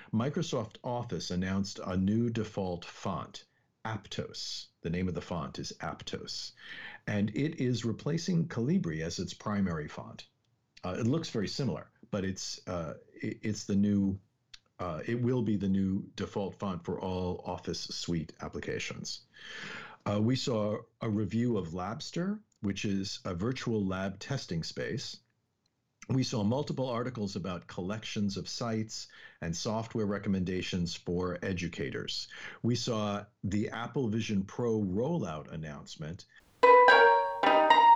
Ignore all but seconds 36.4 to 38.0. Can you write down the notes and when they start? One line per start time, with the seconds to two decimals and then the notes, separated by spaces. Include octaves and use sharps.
36.63 B4
36.88 A#4 C#5 G5
37.43 G3 D#4
37.70 A#5